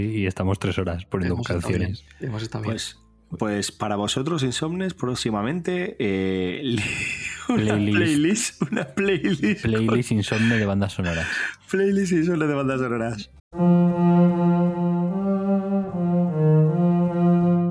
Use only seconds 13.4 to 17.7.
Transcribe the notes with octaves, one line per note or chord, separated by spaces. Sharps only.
F3
F3
F3
F3
G3
F3
D#3
F3
F3